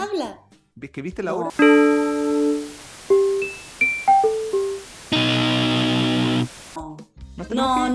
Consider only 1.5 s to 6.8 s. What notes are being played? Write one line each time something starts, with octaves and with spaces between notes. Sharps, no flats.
D4 A4
G4
E7
D7
G5
A4
G4
B2 D#4